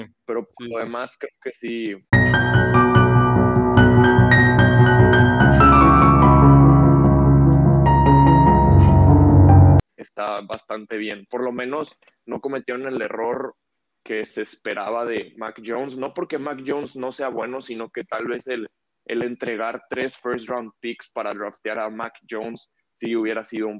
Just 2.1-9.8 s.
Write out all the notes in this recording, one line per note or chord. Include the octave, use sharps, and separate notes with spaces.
B1 A#6
B2 G6
B1 F#6
B2 D6
B1 F#6
B2
B1
B2
B1 F#6
B2
G6
B1
A#6
B2
B1 G6
B2
F#6
B1
G6
B2
C#2 F#6
C#3 E6
D6
E3 C#6
C#2 C#6
C#2 B5
C#3
E3
C#2
C#2
C#3
E3
C#2
C#2 A#5
C#3 A#5
E3 A#5
C#2 A#5
F#1
F#2
D3
F#1
F#1 G5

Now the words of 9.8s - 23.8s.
está bastante bien. Por lo menos no cometieron el error que se esperaba de Mac Jones, no porque Mac Jones no sea bueno, sino que tal vez el, el entregar tres first round picks para draftear a Mac Jones sí hubiera sido un